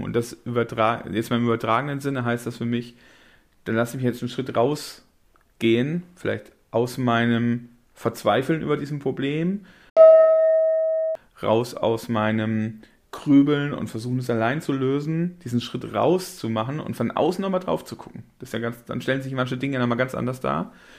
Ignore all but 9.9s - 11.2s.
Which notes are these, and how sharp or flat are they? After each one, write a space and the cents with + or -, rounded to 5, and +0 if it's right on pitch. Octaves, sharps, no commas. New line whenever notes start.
E5 -45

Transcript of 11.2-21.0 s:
raus aus meinem Krübeln und versuchen es allein zu lösen, diesen Schritt rauszumachen und von außen nochmal drauf zu gucken. Das ist ja ganz, dann stellen sich manche Dinge nochmal ganz anders dar